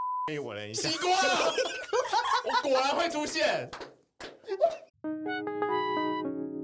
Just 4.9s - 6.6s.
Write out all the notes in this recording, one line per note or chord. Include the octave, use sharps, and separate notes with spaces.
D#4
G#4 F#5
G#4
G#4
F#4 B5
D#4
C#4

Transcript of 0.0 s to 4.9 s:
给我了一下。我果然会出现